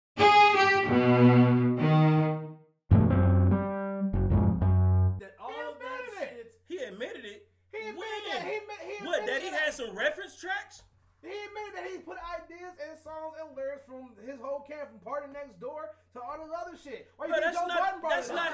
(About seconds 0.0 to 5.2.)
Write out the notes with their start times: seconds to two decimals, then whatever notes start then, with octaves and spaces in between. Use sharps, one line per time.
0.19 G#4
0.56 G4
0.88 B2
1.80 D#3
2.91 E2 G2 B2 A3
3.10 F#2 C4
3.51 G3
4.13 F#1
4.30 C2 F2 G#2
4.62 F#2